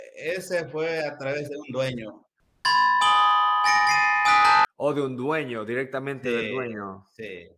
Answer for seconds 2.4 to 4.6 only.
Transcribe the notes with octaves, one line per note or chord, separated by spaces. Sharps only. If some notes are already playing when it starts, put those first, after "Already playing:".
B5 C6 G#6 A6
G#5 D#6 F#7 G7
G#5 A6 A#6 C#7 D7
A6 C7 D#7
G#5 D#6 E6 F#6 B6
A5 A#5 F#6 G6 B6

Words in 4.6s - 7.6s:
O de un dueño, directamente del dueño. Sí.